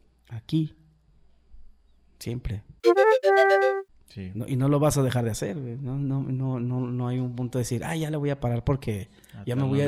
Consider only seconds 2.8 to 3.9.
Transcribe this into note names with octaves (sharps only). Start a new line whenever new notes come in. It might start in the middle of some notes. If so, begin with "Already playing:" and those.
F4 A#4
G4 C5
A4
C5
G4 D5
E5
D5
C5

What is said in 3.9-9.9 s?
Sí. y no lo vas a dejar de hacer, No, no, no, no, no hay un punto de decir, ah, ya le voy a parar porque ah, ya me voy a